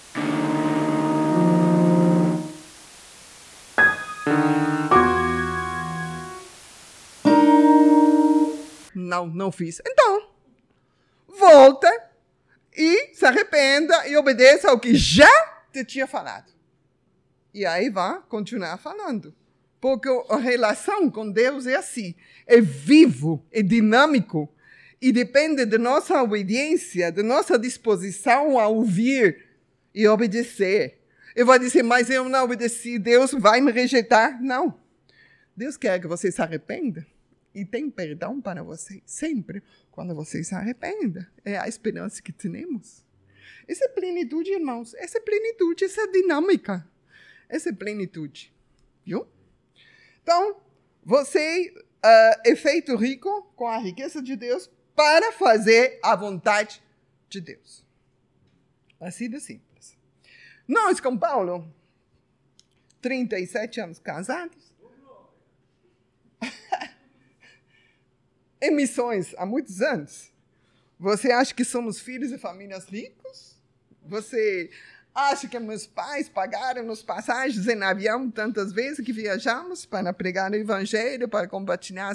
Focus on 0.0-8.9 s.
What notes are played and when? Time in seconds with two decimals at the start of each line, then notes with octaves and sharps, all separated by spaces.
0.16 D#2 D3 D#4
1.32 F3
3.78 D#6 G#6
4.26 D3 D#3
4.91 E2 F4 F#4 D6 G#6
7.25 D4 D#4 A#4